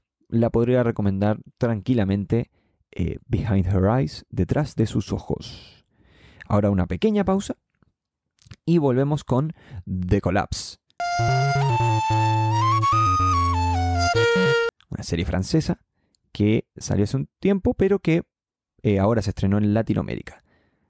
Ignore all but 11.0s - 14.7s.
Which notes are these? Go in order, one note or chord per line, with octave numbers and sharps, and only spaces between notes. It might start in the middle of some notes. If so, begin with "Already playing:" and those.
Already playing: F5
A#2
C3
C#3
C#3
A#5
A#2 A5
A#2
A2
A2
A#5
C6
C#6
C#6
A2 D#6
F#2
F#2
F2 C#6
A5
F#5
F5
A2 A#4
F#3
C#3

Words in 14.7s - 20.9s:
una serie francesa que salió hace un tiempo, pero que eh, ahora se estrenó en Latinoamérica.